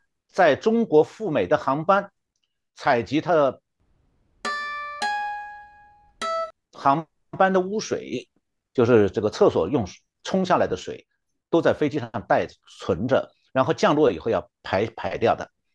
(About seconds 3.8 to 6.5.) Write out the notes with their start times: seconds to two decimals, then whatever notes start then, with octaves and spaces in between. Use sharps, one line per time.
4.45 D5
5.02 G#5
6.22 E5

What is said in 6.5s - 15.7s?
航。一般的污水，就是这个厕所用冲下来的水，都在飞机上带存着，然后降落以后要排排掉的。